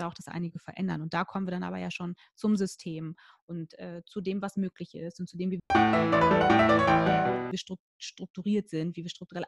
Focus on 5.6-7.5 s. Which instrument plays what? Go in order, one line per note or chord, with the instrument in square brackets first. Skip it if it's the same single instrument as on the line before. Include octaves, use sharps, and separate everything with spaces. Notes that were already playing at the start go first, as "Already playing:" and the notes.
[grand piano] G5
A2 F#5
E3 E5
A1 D5
B4
G3 A4
F#5
A2 G5
E5
E3 D5
C#5
A1 G5
G3 F#5
B2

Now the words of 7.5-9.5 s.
wir strukturiert sind, wie wir strukturell